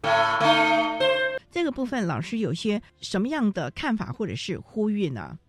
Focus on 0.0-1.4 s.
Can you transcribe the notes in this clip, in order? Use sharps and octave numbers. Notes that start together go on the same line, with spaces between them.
A2 A3
A3 D#4
C5